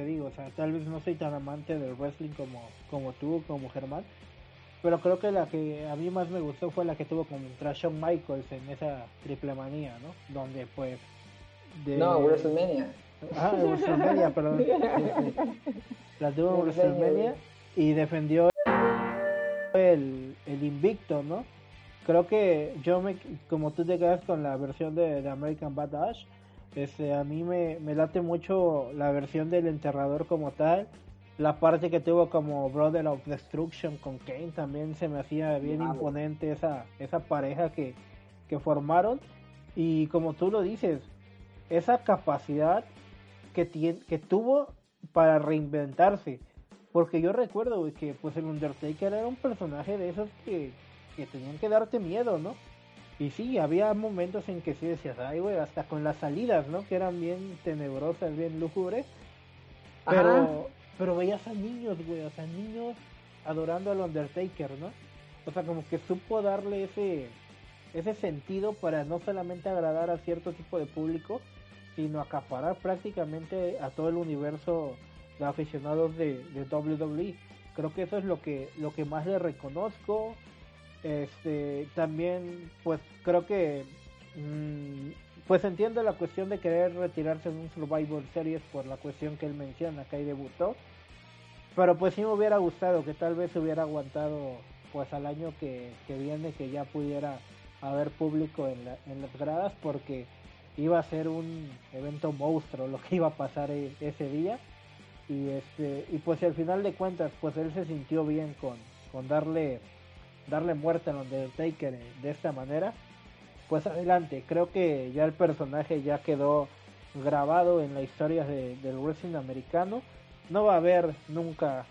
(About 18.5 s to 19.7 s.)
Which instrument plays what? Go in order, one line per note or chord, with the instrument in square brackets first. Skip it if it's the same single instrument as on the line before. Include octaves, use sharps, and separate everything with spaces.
[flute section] D5
[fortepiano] C2 A#2 G3 A#3 [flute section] C5
[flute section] A#4
D5